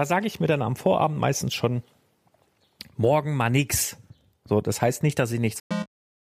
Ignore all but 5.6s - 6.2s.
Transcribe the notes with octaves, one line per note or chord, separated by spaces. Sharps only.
F3 G#3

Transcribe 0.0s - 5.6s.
sage ich mir dann am Vorabend meistens schon, morgen mal nix. So, das heißt nicht, dass ich nichts